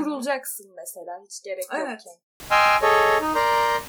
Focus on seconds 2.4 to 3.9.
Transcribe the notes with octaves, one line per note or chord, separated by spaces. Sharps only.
D#5 G5 G#5 C6 E6 F6
G#4 A4 C#5 D#5
D#4
A#4 D5 A#5 C6 G6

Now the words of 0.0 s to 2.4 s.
kurulacaksın mesela hiç gerek Evet. yokken.